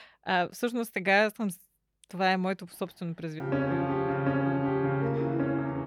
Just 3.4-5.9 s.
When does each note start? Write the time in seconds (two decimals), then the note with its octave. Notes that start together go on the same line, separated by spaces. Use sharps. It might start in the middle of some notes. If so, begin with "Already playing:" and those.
Already playing: C#3 F3 G4
3.52 C#4
3.71 F3
3.89 G4
4.08 C#3
4.26 C#4
4.46 F3
4.65 G4
4.83 C#3
5.02 A#3
5.21 E3
5.40 C#4
5.58 E2